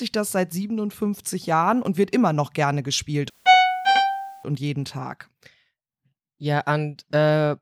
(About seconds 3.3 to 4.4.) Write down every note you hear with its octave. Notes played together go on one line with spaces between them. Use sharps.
F#5
G5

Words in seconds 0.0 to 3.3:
sich das seit 57 Jahren und wird immer noch gerne gespielt